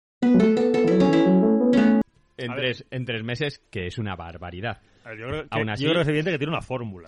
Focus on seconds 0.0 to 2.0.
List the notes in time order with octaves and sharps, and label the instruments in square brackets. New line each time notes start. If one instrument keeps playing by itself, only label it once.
[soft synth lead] B3 [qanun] B4
[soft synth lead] F#3
[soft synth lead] A3 [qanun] A4
[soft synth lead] B3 [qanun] A4
[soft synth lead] B3 [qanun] A4
[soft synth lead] E3
[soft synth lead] F#3 [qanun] E4
[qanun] C#4
[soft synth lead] E3 [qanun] E4
[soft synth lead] F#3
A3
B3
[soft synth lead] A3 [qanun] B3 C#4